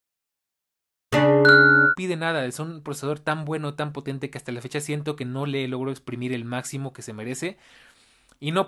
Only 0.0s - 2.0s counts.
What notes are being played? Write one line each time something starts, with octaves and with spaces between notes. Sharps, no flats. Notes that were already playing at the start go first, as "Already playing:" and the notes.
C#3 D4 G#4
F6 F#6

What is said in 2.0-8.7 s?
pide nada. Es un procesador tan bueno, tan potente que hasta la fecha siento que no le logro exprimir el máximo que se merece. Y no